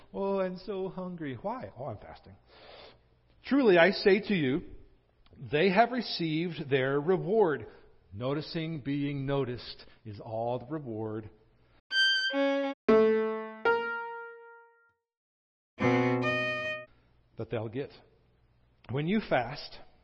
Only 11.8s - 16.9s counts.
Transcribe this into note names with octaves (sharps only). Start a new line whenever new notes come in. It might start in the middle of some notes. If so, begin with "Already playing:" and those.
G6
C#4
A3
A#4
B2 C4
D#5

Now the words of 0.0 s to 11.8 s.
Oh, I'm so hungry. Why? Oh, I'm fasting. Truly, I say to you, they have received their reward. Noticing being noticed is all the reward